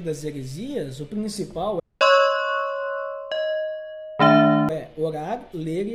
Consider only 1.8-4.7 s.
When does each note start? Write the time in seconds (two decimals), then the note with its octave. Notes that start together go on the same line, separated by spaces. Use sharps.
2.01 C#5 D#5 C6 C#6 E6 F#6
3.32 D#5
4.19 D#3 A3 D4 E5